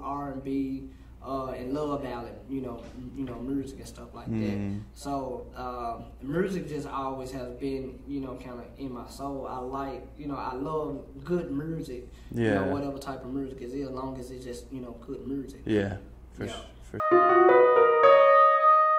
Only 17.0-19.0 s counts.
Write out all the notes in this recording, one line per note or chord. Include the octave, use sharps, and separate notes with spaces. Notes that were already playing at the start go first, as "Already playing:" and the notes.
Already playing: D#5
F4
F#4
B4 D#5
A#4
C#5 D#5
D#5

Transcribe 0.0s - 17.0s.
R and B, uh, and love ballad, you know, you know, music and stuff like Mm. that. So uh, music just always has been, you know, kind of in my soul. I like, you know, I love good music. You Yeah. know, whatever type of music it is, as long as it's just, you know, good music. Yeah, for Yeah. for